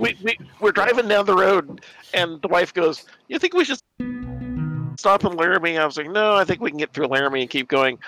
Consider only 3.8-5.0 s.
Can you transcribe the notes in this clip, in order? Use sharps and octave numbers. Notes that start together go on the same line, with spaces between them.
B3
B1
B3
D#3
B2